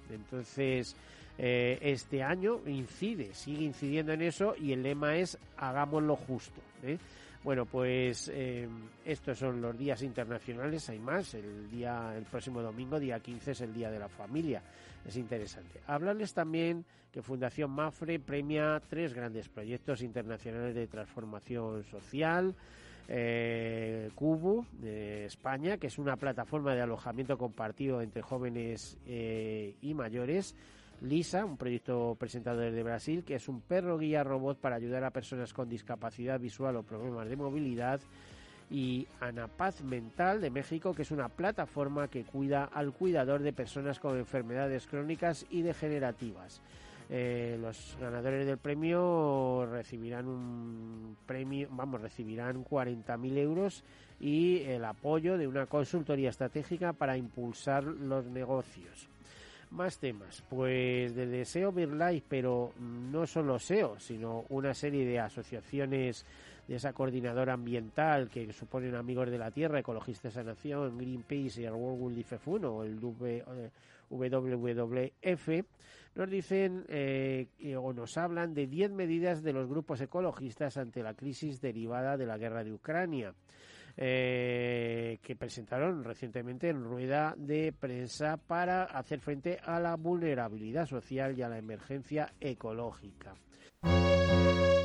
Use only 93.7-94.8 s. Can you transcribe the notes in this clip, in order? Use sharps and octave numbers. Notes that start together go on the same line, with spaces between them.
F2 C#5
F2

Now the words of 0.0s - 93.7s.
Entonces, eh, este año incide, sigue incidiendo en eso y el lema es Hagámoslo justo. ¿eh? Bueno, pues eh, estos son los días internacionales, hay más. El día, el próximo domingo, día 15, es el Día de la Familia. Es interesante. Hablarles también que Fundación Mafre premia tres grandes proyectos internacionales de transformación social. Eh, Cubo de España, que es una plataforma de alojamiento compartido entre jóvenes eh, y mayores. Lisa, un proyecto presentado desde Brasil, que es un perro guía robot para ayudar a personas con discapacidad visual o problemas de movilidad. Y Anapaz Mental de México, que es una plataforma que cuida al cuidador de personas con enfermedades crónicas y degenerativas. Eh, los ganadores del premio recibirán un premio, vamos, recibirán 40.000 euros y el apoyo de una consultoría estratégica para impulsar los negocios. Más temas, pues de SEO BirdLife, pero no solo SEO, sino una serie de asociaciones de esa coordinadora ambiental que suponen Amigos de la Tierra, Ecologistas de Nación, Greenpeace y el World Wildlife Fund o el WWF, nos dicen eh, o nos hablan de 10 medidas de los grupos ecologistas ante la crisis derivada de la guerra de Ucrania. Eh, que presentaron recientemente en rueda de prensa para hacer frente a la vulnerabilidad social y a la emergencia ecológica.